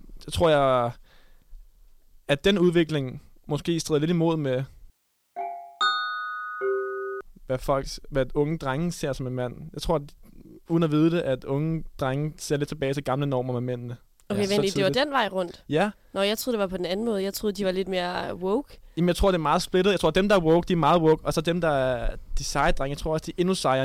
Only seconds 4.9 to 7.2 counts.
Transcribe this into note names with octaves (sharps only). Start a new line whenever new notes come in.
F5 G5 G#5
G5 D#6 F#6
G4 C5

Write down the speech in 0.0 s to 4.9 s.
så tror jeg, at den udvikling måske strider lidt imod med,